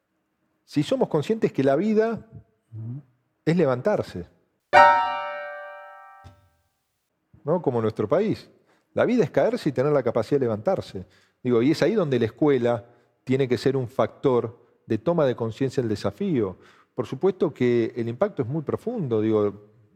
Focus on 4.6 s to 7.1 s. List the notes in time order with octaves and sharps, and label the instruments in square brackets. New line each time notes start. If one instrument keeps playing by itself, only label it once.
[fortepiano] D5 F#5 G5 A#5 E6